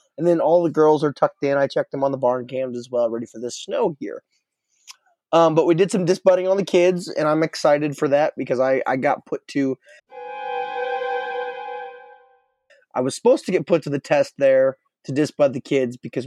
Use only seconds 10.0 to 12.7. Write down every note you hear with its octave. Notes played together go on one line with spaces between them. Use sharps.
B4 C5 G5 G#5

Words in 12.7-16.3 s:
I was supposed to get put to the test there to disbud the kids because